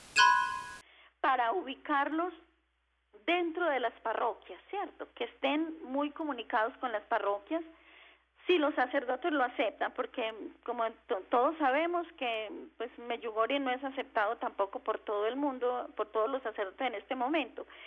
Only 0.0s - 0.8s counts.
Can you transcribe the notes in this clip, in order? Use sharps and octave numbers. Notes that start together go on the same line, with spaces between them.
B5 C6 F#6 G#6 D#7 E7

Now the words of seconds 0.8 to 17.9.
para ubicarlos dentro de las parroquias, ¿cierto? Que estén muy comunicados con las parroquias Sí, los sacerdotes lo aceptan porque como todos sabemos que pues Meyugori no es aceptado tampoco por todo el mundo, por todos los sacerdotes en este momento,